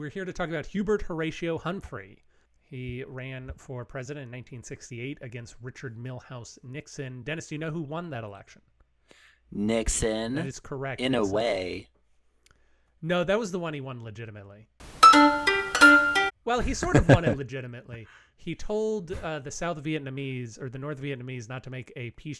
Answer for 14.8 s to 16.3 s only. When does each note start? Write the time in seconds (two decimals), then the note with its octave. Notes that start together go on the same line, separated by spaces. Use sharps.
15.03 E6
15.13 D4 F6
15.47 G4
15.75 F#6
15.81 D4 F6
16.15 G4